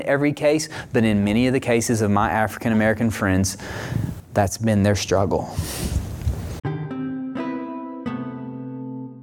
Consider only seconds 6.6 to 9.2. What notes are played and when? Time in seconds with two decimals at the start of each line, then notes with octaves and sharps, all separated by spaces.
6.65 D3 D#3 G4
6.91 C4
7.35 B3 C4 E4 B4
8.06 C3 A3 B3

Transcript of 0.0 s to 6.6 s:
every case, but in many of the cases of my African American friends, that's been their struggle.